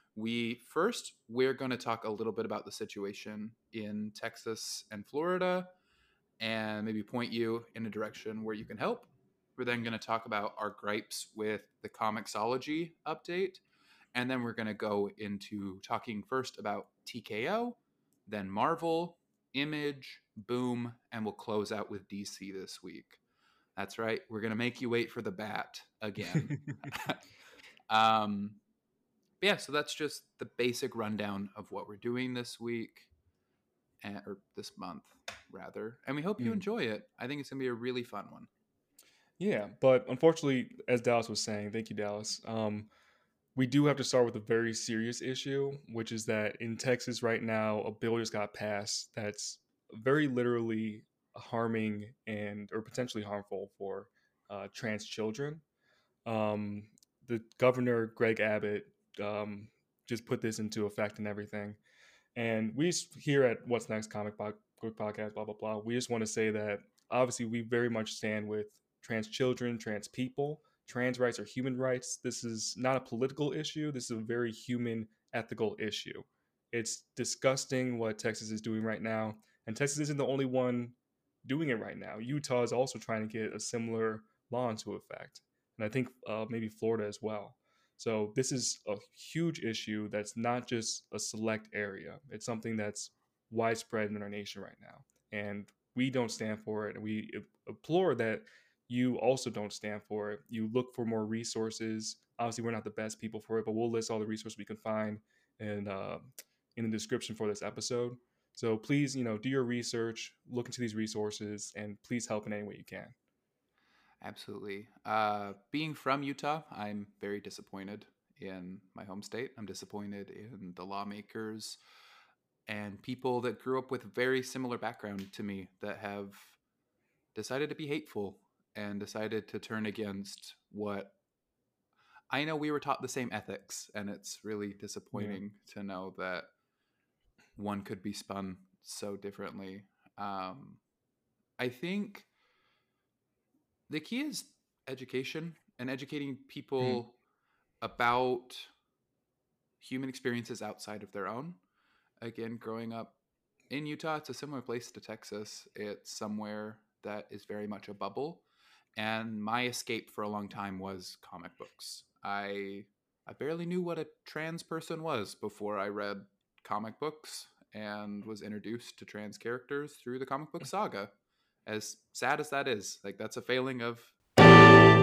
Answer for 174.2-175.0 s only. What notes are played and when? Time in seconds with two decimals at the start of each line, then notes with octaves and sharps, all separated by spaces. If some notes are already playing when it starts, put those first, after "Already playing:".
174.38 A1 E2 G4 A5